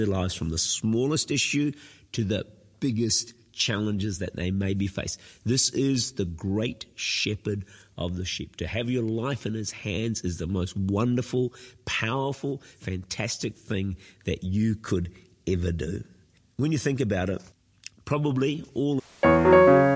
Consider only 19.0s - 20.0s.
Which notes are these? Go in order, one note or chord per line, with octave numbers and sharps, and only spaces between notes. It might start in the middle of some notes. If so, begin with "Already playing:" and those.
E2 C#5
F#3
C#5
C#3